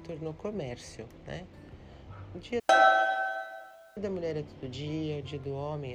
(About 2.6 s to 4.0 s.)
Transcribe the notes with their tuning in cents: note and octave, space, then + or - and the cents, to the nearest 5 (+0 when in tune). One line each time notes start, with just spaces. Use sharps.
E5 +0 G5 -40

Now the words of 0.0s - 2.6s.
tornou comércio, né? O dia